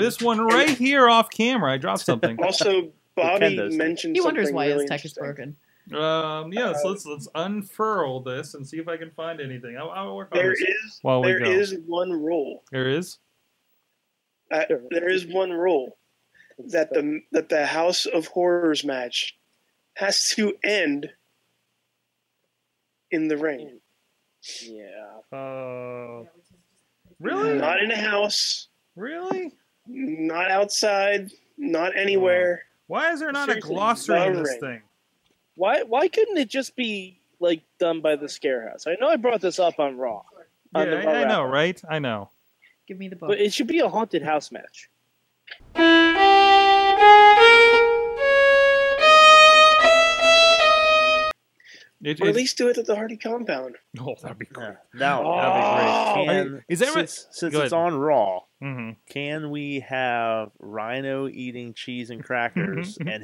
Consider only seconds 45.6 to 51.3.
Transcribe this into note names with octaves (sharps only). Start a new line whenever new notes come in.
E4
G4
G#4
A#4
C#5
D#5
E5
E5
D#5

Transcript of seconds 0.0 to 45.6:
This one right here off camera. I dropped something. Also, Bobby Kendo's thing. mentioned he wonders why really his tech is broken. Um, yeah, so let's let's unfurl this and see if I can find anything. I'll, I'll work on There this. is While we go. is one rule. There is. Uh, there is one rule that the that the House of Horrors match has to end in the ring, Yeah. Uh, really? not in a house, Really? not outside, not anywhere. Why is there not a glossary in this ring. thing? Why why couldn't it just be like done by the Scarehouse? I know I brought this up on Raw, Yeah, on the Raw I, I know, right? I know. Give me the book. but it should be a haunted house match.